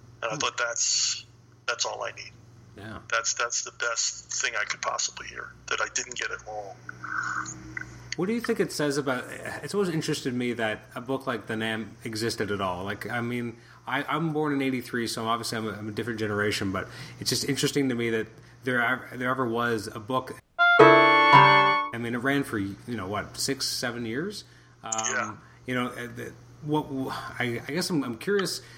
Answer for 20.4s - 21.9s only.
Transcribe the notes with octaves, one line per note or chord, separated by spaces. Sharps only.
F5
C#3 D4 E4 F4 A4 A#4 C#6
C#3 G3 A#5 B5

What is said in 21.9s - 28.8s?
I mean, it ran for you know what six, seven years. Um, yeah. You know, uh, what I, I guess I'm, I'm, curious.